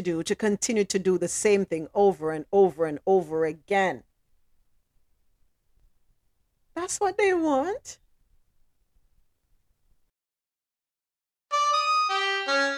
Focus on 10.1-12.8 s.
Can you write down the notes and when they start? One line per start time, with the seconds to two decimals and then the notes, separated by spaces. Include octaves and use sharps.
11.52 D5
11.73 D#6
12.09 G4
12.48 C#4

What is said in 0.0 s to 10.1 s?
do? To continue to do the same thing over and over and over again. That's what they want.